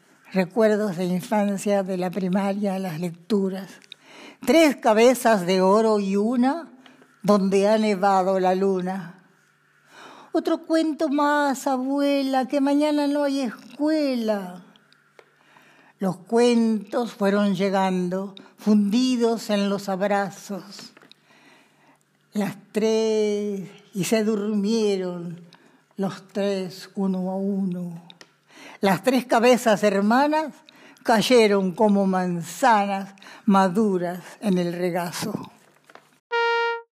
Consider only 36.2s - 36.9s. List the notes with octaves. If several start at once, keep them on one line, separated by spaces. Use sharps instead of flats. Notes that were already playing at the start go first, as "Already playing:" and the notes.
A#4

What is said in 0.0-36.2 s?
recuerdos de infancia, de la primaria, las lecturas. Tres cabezas de oro y una donde ha nevado la luna. Otro cuento más, abuela, que mañana no hay escuela. Los cuentos fueron llegando, fundidos en los abrazos. Las tres, y se durmieron los tres uno a uno. Las tres cabezas hermanas cayeron como manzanas maduras en el regazo.